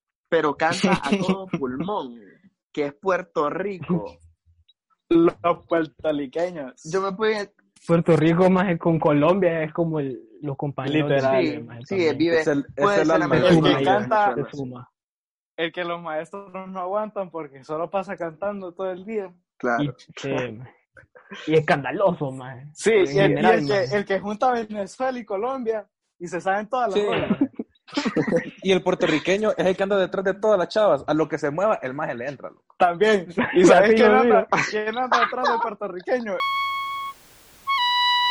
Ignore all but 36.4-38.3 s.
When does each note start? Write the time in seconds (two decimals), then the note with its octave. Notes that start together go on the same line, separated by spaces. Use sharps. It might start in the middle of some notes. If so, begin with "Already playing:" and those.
Already playing: C#6
37.67 C#6
37.78 B5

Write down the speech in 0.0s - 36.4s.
pero canta a todo pulmón, que es Puerto Rico. Los puertorriqueños. Yo me puedo... Puerto Rico más con Colombia es como el, los compañeros Literal. Sí, vive... Es el, es puede ser la El que canta-. El que los maestros no aguantan porque solo pasa cantando todo el día. Claro. Y, y escandaloso, más. Sí, y el, y general, el que, el que junta Venezuela y Colombia y se saben todas las Sí. rolas. Y el puertorriqueño es el que anda detrás de todas las chavas. A lo que se mueva, el maje le entra, loco. También. ¿Y sabes quién anda, quién anda atrás del puertorriqueño?